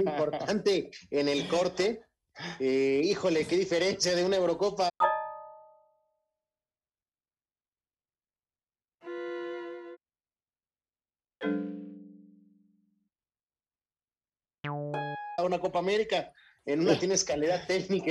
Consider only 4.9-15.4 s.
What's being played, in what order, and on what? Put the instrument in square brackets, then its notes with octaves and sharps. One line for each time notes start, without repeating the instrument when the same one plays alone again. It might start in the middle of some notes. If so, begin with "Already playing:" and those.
[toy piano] D5 D#5 A5 A#5 D#6
[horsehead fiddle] F4 B4
[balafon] F#3 G#3 D4 A4 B4 C5
[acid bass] D3
[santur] G#5